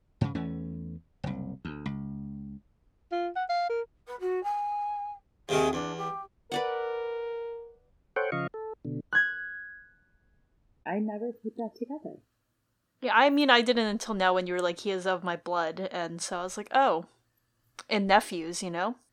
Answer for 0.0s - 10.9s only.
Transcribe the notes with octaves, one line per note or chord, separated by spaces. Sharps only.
G#2 C#3
E2 E3 A3 C#4
F#1 C2
D2
C#2
F4
F#5
F5
A#4
B4
F#4
G#5
D#2 C3 D#3 G#4
E2 D4
G4
A#4 B4 D5 F#5
A4 C5 C#5 F#5 G5
C#3 F3 D#5 F5 C#6
A4
B2 D3
F#6 G#6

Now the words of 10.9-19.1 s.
I never put that together. Yeah, I mean, I didn't until now when you were like, he is of my blood. And so I was like, oh. And nephews, you know?